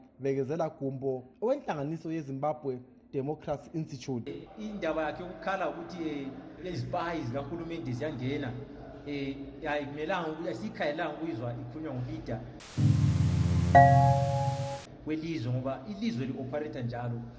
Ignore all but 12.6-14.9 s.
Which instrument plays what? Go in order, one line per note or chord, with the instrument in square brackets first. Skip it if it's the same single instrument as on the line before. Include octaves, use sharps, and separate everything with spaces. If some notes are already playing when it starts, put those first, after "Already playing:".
[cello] F2 [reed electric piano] G#2 B2 D3
[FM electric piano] C3 C#5 G#5 [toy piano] F5